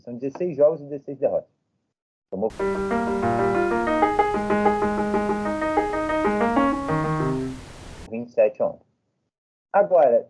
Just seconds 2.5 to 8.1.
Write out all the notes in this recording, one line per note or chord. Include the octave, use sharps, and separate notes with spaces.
G3
G3
A#3
G3
A#2
G3
F4
A#3
D#4
G#4
G#4
G#3
G#3
G#4
G#3
G#3
G#3
G#3
D#4
D#4
G#4
D#4
D#4
G#3
A#3
C#4
C#4
D#3
D#3
C3